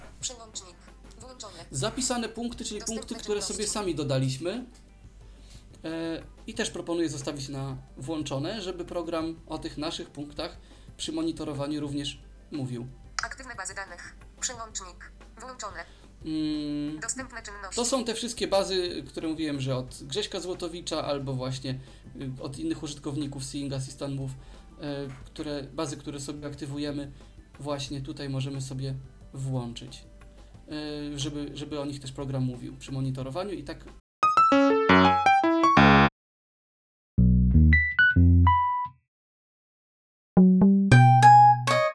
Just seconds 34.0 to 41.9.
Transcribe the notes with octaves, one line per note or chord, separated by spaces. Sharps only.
D#6
E6
C#4
A4
F#2
G#5
G5
E4
C#6
C#2
B1
D#2
B6
F#6
F2
B5
F#3
G3
B2 G5
G#5
C#5 D#5